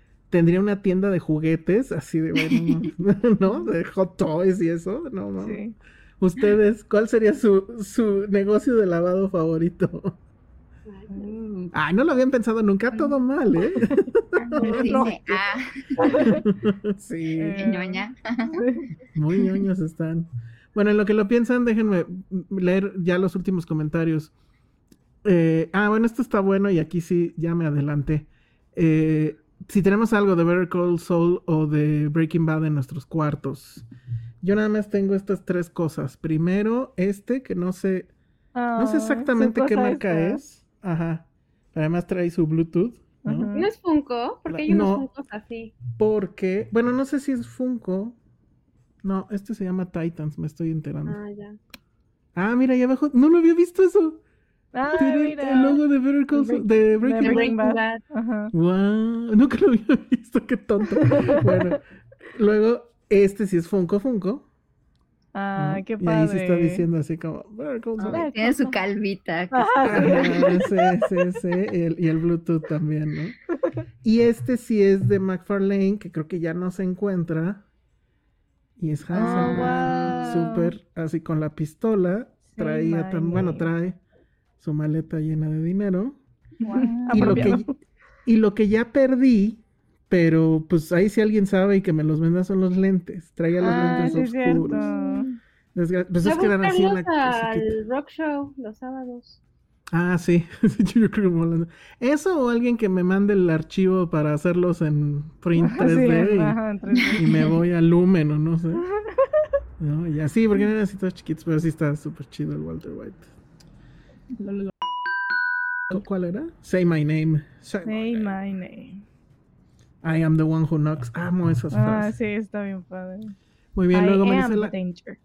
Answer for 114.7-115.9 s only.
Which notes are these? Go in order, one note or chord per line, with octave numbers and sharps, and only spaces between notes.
B5
G6
F#6